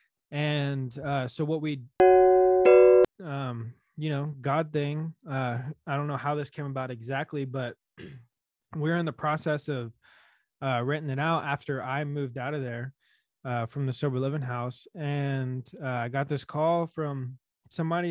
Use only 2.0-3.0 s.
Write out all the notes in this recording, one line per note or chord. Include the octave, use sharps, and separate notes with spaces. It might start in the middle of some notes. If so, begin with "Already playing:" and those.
Already playing: F#4 C#5 F#5
F#4 B4 D5